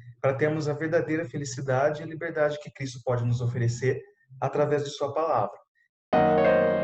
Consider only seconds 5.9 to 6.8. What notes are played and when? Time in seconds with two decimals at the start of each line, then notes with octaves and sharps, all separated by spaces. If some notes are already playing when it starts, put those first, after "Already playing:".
6.13 F#2 D#3 A#3 D#5 F#5
6.38 C#5
6.45 C5 D#5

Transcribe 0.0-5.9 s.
para termos a verdadeira felicidade e liberdade que Cristo pode nos oferecer através de Sua palavra.